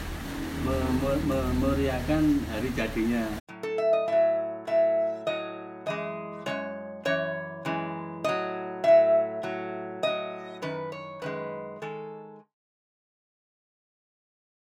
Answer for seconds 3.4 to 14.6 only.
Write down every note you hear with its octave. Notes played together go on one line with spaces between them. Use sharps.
A2 F#3
A4
E5
D#5
A2 F#3 E5
A2 F#3 E5
A2 F#3 D#5
F#2 E3 G#3 D#5
F#2 E3 G#3 C#5
F#2 E3 C#5
F#2 E3 G#3
A2 F#3 D#5
A2 F#3 E5
A2 F#3
A2 F#3 D#5
F#2 D#3 B4
C#5
F#2 D#3 G#3 B4
D#3 G#3 A4